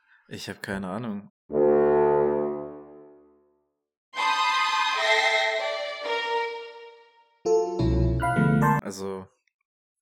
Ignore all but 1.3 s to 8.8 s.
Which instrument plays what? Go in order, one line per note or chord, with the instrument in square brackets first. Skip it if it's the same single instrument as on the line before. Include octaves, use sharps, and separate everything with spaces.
[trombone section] D2
[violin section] A5 B5 C6 D#6 G6
A4 E5 G5 A#6 C7
D5
A#4
[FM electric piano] F#3 F4 A4
C2 B2 F3 C#4 E4
F5 B5 F6 F#6
D3 F3 G#3 A3 B3
A#4 D5 A5 C6 G6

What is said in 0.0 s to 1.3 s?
Ich habe keine Ahnung.